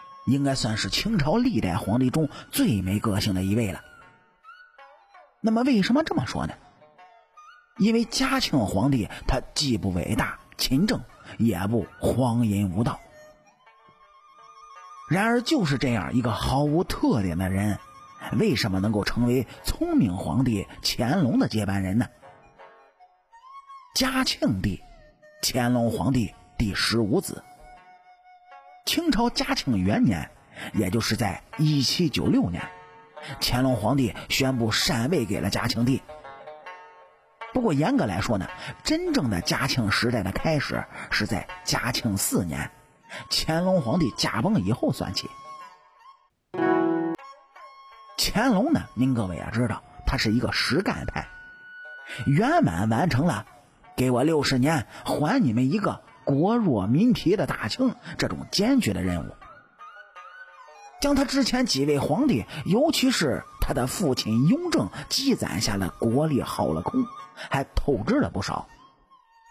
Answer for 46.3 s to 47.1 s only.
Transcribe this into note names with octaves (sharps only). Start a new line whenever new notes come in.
E3 F#3 E4 F#4